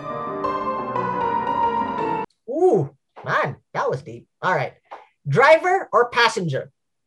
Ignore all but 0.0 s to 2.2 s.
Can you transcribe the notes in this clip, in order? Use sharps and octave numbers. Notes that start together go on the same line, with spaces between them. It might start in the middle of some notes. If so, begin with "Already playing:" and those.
Already playing: D#2 D3 D5 D#5 D6
A#3
G3
D4 C5 C6
A3
B2
F#3 B4 B5
D4
A#4 A#5
A3
C#4 A#5
B5
A3 A#4 A#5
G2 B5
A#5
E3 A4 A5